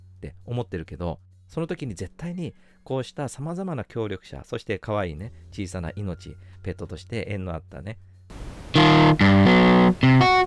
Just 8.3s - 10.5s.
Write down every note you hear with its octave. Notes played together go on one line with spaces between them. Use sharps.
D#3 F4
G2
F#3 B3
C3
F#4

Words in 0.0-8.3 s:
て思ってるけど、その時に絶対にこうした様々な協力者、そして可愛いね、小さな命、ペットとして縁のあったね、